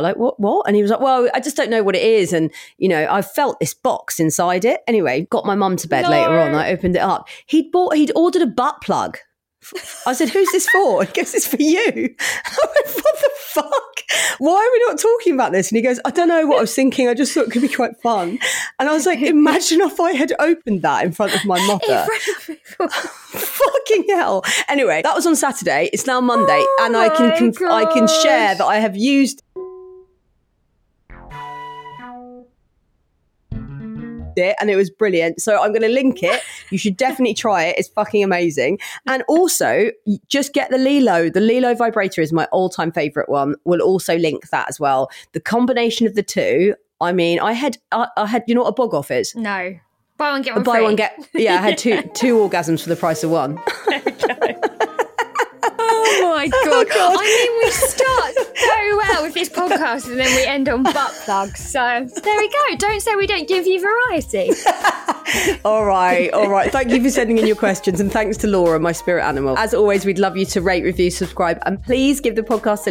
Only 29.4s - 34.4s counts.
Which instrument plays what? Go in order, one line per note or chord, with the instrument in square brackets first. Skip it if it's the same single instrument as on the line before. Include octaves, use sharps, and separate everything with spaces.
[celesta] F#4
[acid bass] F1
[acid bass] D3 [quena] B5
[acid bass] B3
[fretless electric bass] D1 A2 C3 A3
C#3
A3
D3 A#3
D#2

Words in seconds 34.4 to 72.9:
it and it was brilliant. So I'm going to link it. You should definitely try it. It's fucking amazing. And also, just get the Lelo. The Lelo vibrator is my all-time favorite one. We'll also link that as well. The combination of the two. I mean, I had I, I had you know what a bog off is. No. Buy one, get one Buy free. one get yeah. I had two two orgasms for the price of one. Oh my oh, god. I mean, we start so well with this podcast and then we end on butt plugs. So there we go. Don't say we don't give you variety. All right, all right. Thank you for sending in your questions, and thanks to Laura, my spirit animal. As always, we'd love you to rate, review, subscribe, and please give the podcast a